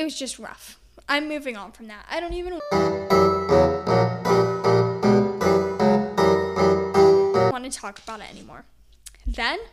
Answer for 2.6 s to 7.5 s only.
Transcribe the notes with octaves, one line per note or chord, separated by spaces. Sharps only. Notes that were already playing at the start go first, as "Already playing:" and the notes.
Already playing: D5
G2 E3 G3
F#2 E3 G3 E5
E2 C#3 F#3
A#1 A#2 F#3
A#1 A#2 G3 B4
A#1 A#2 G3
C#2 B2 G3
F#2 E3 G3 B4
C#2 C#3 F#3
F#2 E3 G3 A#4
F#2 E3 G3
G2 E3 G3 G4
A#2 F#3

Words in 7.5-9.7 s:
want to talk about it anymore. Then,